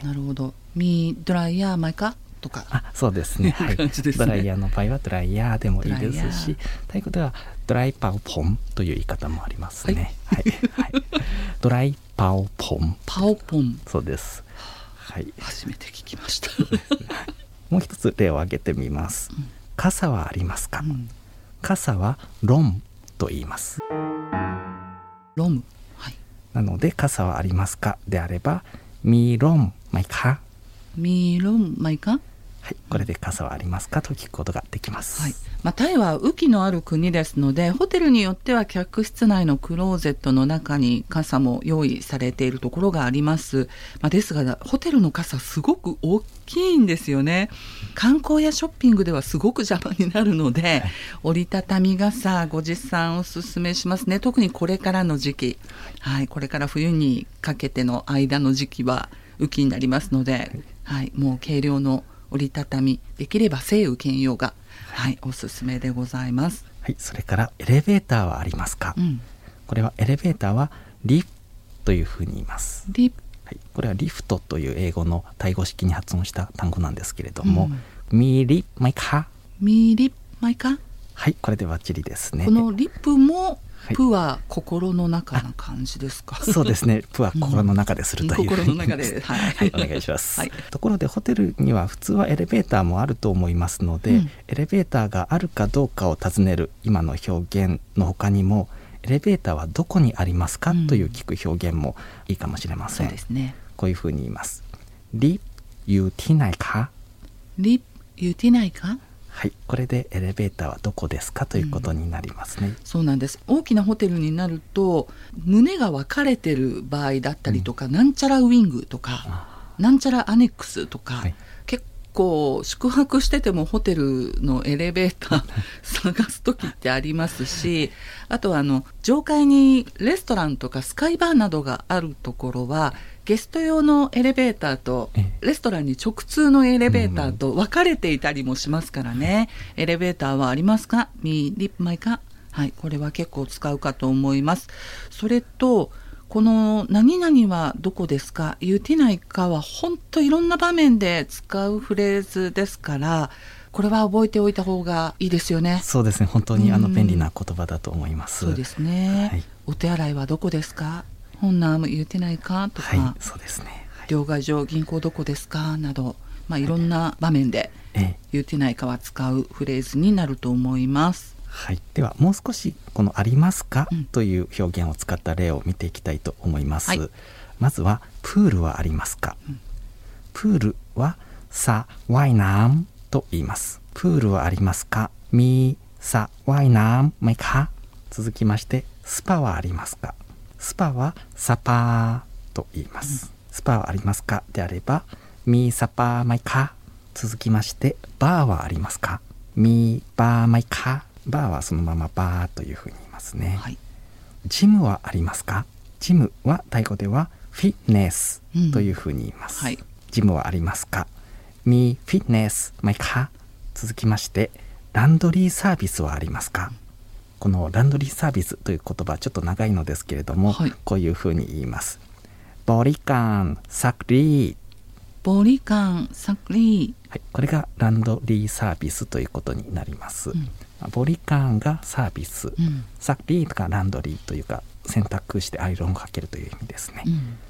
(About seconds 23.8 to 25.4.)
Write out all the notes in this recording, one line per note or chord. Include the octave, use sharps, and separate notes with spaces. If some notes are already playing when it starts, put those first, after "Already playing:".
Already playing: A4
D#3
F#2